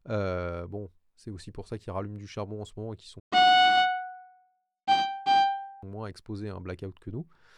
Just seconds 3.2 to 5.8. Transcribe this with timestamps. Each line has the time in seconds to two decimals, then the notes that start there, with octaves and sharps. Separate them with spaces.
3.33 F#5
4.88 G5
5.27 G5